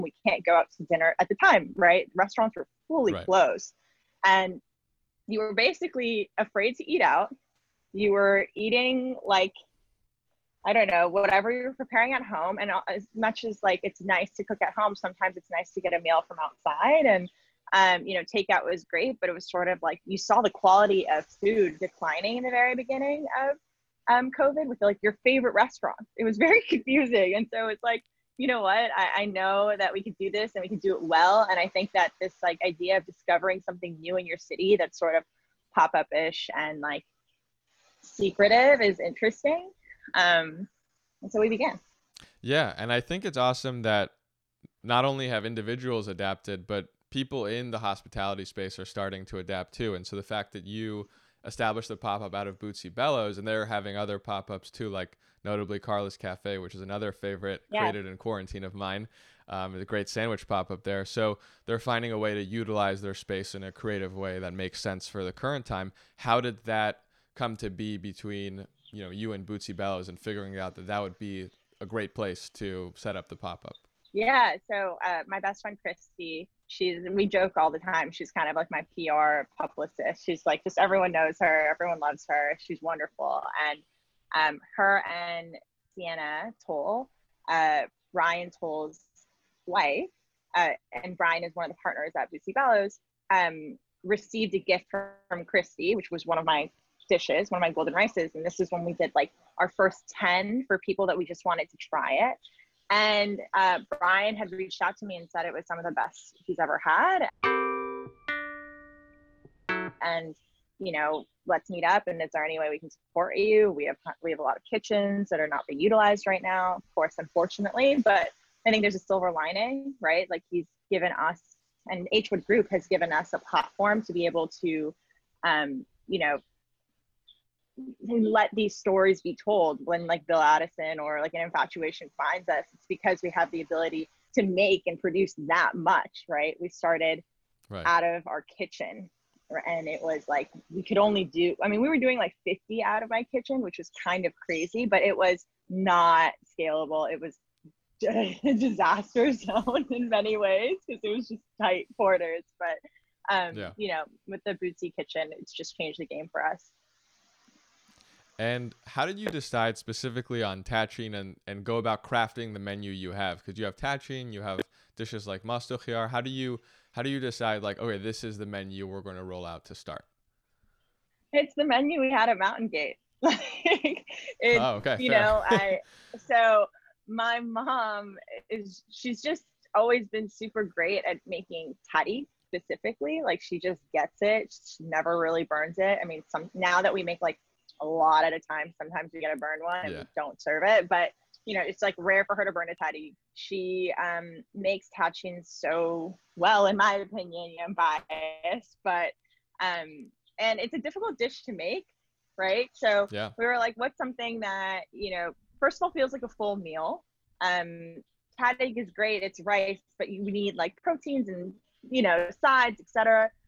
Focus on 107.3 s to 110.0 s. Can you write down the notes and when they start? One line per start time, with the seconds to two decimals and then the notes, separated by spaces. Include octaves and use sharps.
107.44 C4 G4 A4 A#4 F#5 B5 D6
108.28 D4 A#6
109.69 F#3 E4 A4